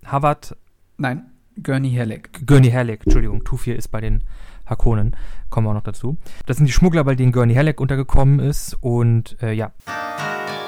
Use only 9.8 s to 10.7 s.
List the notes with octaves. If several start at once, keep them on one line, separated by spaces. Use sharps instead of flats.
A#3 D4 D#4
G#3 E4 F#4 A#4
D5 G#5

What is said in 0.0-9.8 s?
Havard. Nein, Gurney Halleck. Gurney Halleck, Entschuldigung, Tufir ist bei den Hakonen, kommen wir auch noch dazu. Das sind die Schmuggler, bei denen Gurney Halleck untergekommen ist und äh, ja,